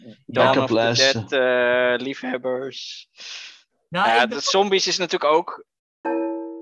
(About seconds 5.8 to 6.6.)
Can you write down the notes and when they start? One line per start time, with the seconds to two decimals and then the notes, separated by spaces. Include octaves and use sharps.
6.05 E4 A#4 C#5 A5